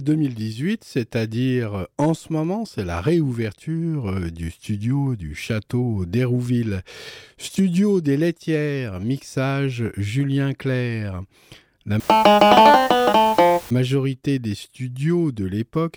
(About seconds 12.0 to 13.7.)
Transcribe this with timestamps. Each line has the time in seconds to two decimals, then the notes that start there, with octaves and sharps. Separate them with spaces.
12.10 A3
12.25 G#3
12.41 G#3
12.51 B3
12.57 A3
12.65 D4
12.74 C4
12.90 B3
13.07 G#3
13.14 A3
13.38 F3